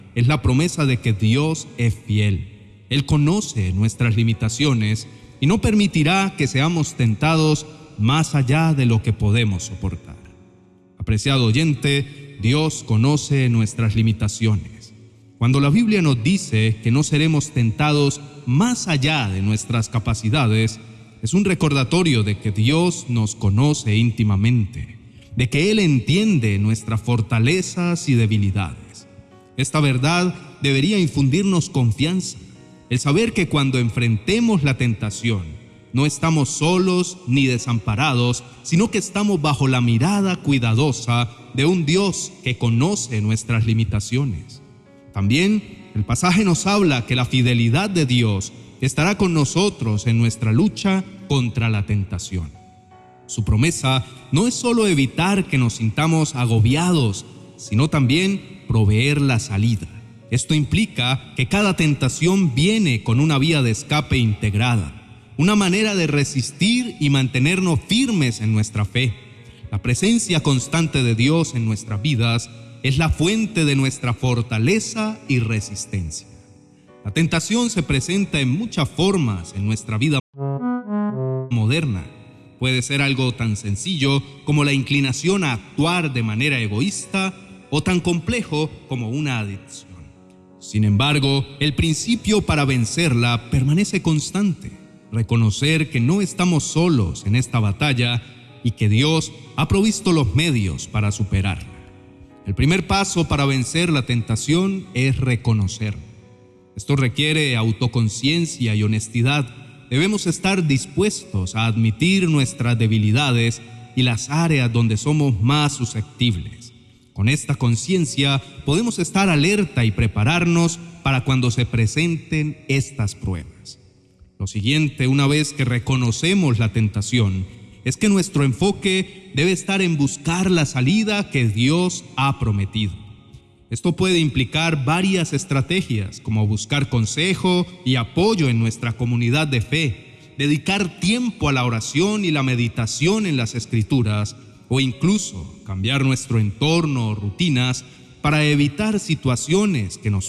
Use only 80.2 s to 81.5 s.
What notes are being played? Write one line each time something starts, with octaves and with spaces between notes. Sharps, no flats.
C#3
B3
G#3
C3